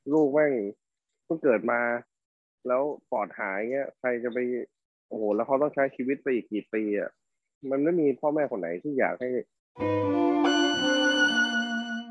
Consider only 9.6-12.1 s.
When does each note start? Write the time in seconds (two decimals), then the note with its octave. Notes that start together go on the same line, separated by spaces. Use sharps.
9.78 G#2 D#4 B4
10.07 D4 F4
10.46 F#6
10.78 C4 D4
11.28 A#3